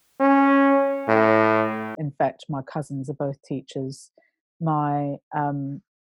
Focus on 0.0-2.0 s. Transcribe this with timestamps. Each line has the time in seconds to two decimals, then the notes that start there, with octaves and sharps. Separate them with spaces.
0.20 C#4
1.08 A2